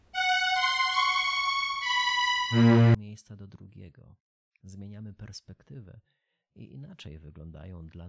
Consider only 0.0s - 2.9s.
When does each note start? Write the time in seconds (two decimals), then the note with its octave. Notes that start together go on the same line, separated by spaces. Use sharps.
0.12 F#5
0.54 C6
0.89 C#6
1.80 B5
2.50 A#2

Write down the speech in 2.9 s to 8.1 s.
miejsca do drugiego, zmieniamy perspektywę i inaczej wyglądają dla